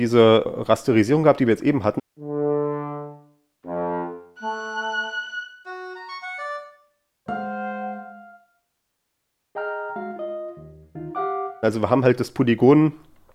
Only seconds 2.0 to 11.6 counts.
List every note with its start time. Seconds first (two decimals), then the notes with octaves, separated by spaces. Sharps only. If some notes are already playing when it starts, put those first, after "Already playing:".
2.19 D3
3.65 F2
4.40 A3 F#6
5.66 F#4
5.95 A#5
6.08 C#6
6.22 F#5
6.38 D5
7.28 G#3 C5 F5 F#5
9.55 G#4 D#5 G5 A#5 F6
9.96 G#3 F#4 F5
10.16 F4 D#5
10.57 D#2
10.95 D2 D#3 D#4 F4
11.15 G4 F5 F#5 D6